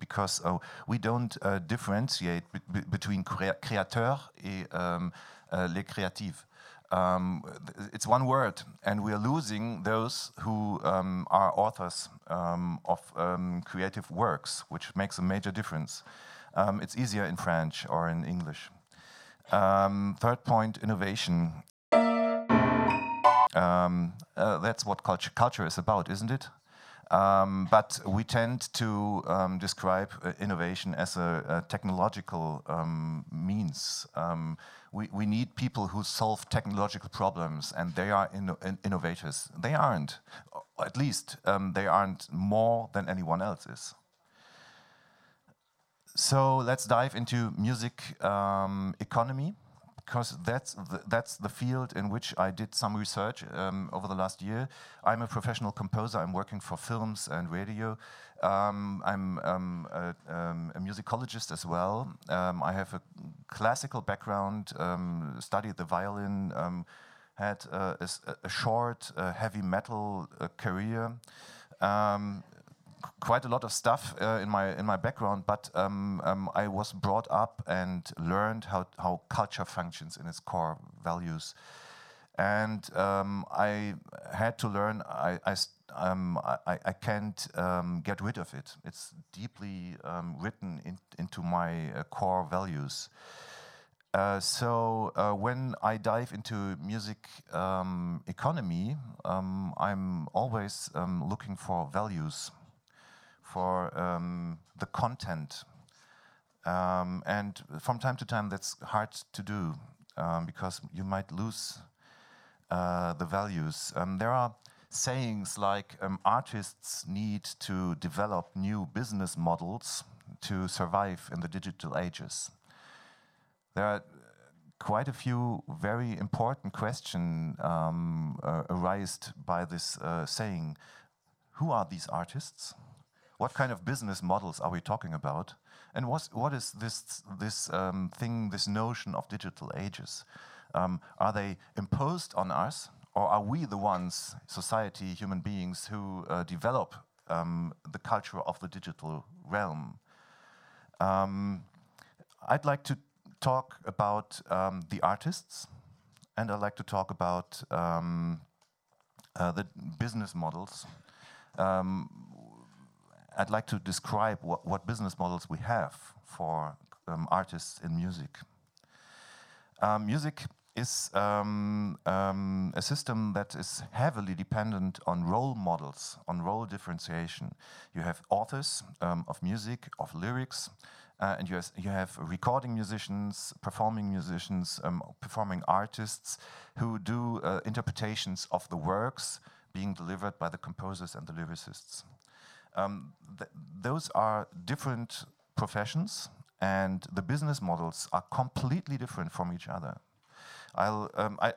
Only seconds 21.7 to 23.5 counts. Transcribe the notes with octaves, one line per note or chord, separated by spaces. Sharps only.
A#3 D5 E5
F1 A#1 A3
A#5 D#7
D5 F#5 A5 B5 C6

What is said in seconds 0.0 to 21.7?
because uh, we don't uh, differentiate between créateur et um, uh, les créatifs. Um, it's one word, and we are losing those who um, are authors um, of um, creative works, which makes a major difference. it's easier in French or in English. Um, third point, innovation.